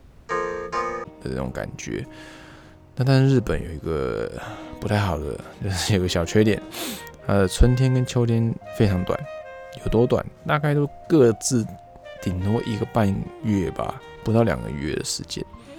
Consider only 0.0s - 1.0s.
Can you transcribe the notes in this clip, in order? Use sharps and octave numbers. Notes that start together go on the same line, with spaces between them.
F2 F3 A#3
A#2 F3 B3 F4